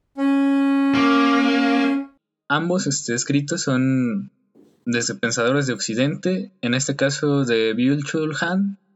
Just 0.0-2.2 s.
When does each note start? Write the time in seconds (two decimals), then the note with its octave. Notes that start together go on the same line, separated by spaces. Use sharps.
0.17 C#4
0.95 A#3